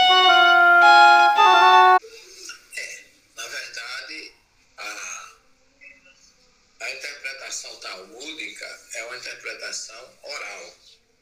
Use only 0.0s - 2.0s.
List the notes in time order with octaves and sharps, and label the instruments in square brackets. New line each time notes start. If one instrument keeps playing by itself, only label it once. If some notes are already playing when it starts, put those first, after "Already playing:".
Already playing: [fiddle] F#5
[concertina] F#4
F4
[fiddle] G#5
[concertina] G#4 [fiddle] A5
[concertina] F#4
F4
F#4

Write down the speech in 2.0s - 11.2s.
É, na verdade, a, a interpretação talmúdica é uma interpretação oral,